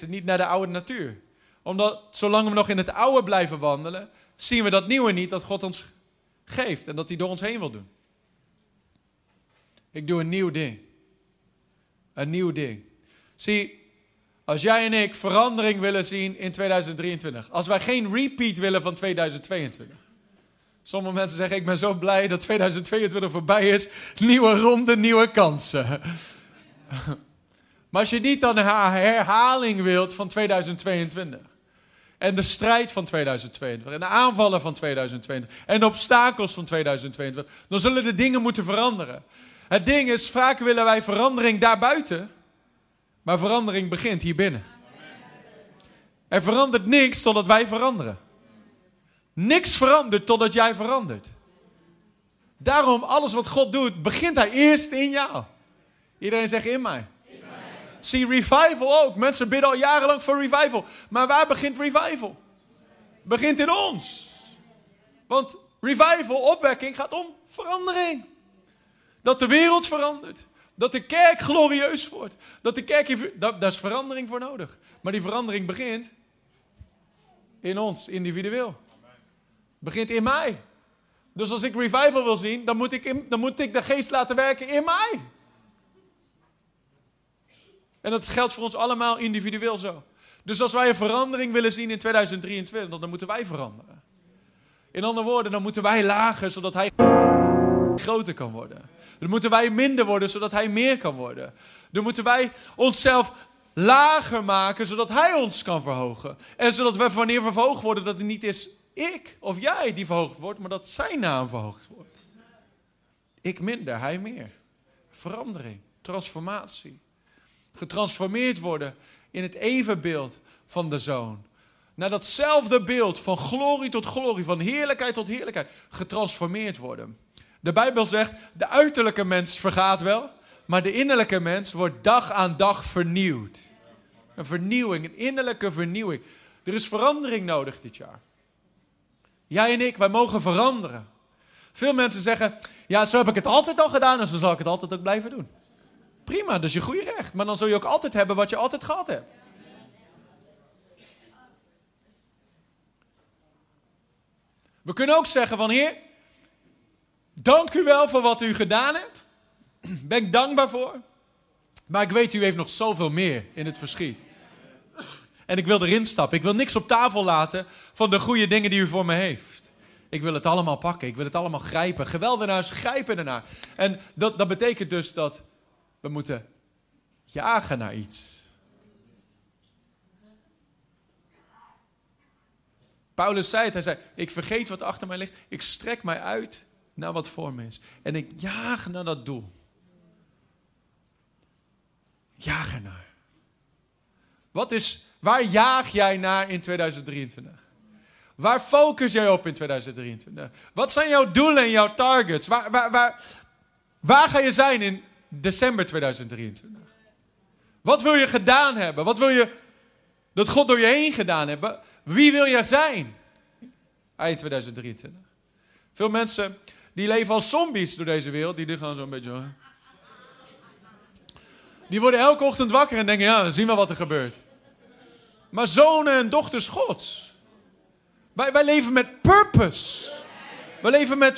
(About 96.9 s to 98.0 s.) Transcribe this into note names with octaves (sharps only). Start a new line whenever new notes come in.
F#2 B2 F3 F#3